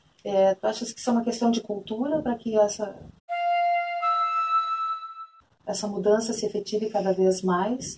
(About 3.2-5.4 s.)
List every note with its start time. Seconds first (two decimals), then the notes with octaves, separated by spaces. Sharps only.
3.29 F5
4.01 E6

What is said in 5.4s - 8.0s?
essa mudança se efetive cada vez mais?